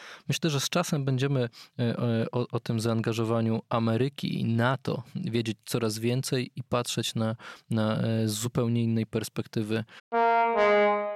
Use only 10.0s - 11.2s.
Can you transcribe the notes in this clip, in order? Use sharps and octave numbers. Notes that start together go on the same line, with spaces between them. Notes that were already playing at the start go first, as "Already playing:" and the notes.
A#3
G#3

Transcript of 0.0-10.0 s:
Myślę, że z czasem będziemy e, e, o, o tym zaangażowaniu Ameryki i NATO wiedzieć coraz więcej i patrzeć na, na e, zupełnie innej perspektywy